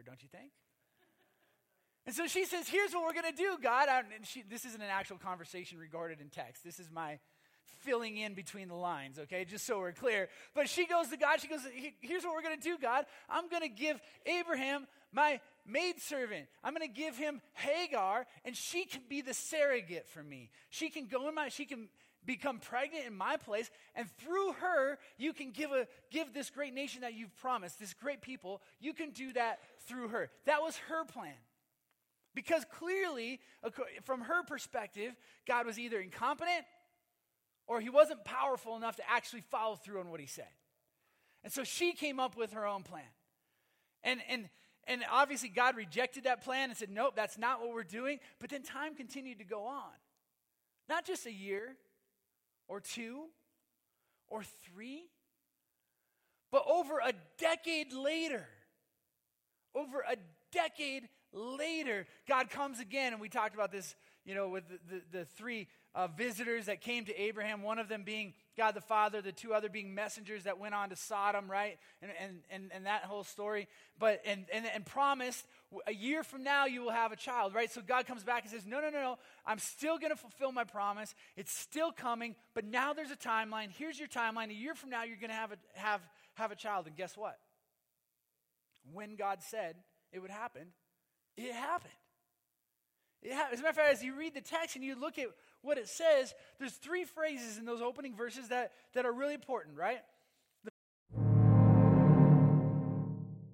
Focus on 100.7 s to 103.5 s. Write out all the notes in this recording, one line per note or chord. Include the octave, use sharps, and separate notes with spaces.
A1 A2 D3 D#3 F#3 C4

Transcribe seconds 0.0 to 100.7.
don't you think? And so she says, Here's what we're going to do, God. And she, this isn't an actual conversation regarded in text. This is my filling in between the lines, okay? Just so we're clear. But she goes to God, she goes, Here's what we're going to do, God. I'm going to give Abraham my maidservant. I'm going to give him Hagar, and she can be the surrogate for me. She can go in my, she can become pregnant in my place, and through her, you can give, a, give this great nation that you've promised, this great people, you can do that through her. That was her plan. Because clearly, from her perspective, God was either incompetent or he wasn't powerful enough to actually follow through on what he said. And so she came up with her own plan. And, and, and obviously, God rejected that plan and said, Nope, that's not what we're doing. But then time continued to go on. Not just a year, or two or three. But over a decade later, over a decade later, God comes again, and we talked about this, you know, with the, the, the three uh, visitors that came to Abraham, one of them being God the Father, the two other being messengers that went on to Sodom, right? And, and, and, and that whole story. But, and, and, and promised, a year from now you will have a child, right? So God comes back and says, no, no, no, no, I'm still going to fulfill my promise. It's still coming, but now there's a timeline. Here's your timeline. A year from now you're going to have a, have, have a child. And guess what? When God said it would happen, it happened. Happened. As a matter of fact, as you read the text and you look at what it says, there's three phrases in those opening verses that, that are really important, right? The